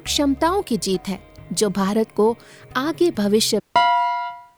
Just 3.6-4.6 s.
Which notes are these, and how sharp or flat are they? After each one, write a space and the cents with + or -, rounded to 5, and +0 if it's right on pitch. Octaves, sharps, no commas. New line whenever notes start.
F5 +0 B5 -25